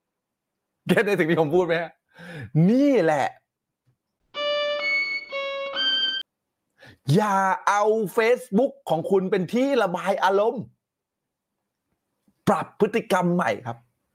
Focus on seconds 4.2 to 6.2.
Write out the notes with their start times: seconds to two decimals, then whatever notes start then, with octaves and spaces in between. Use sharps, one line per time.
4.35 D5
4.81 C#7
5.31 C#5
5.76 G6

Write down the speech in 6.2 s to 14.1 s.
อย่าเอา Facebook ของคุณเป็นที่ระบายอารมณ์ ปรับพฤติกรรมใหม่ครับ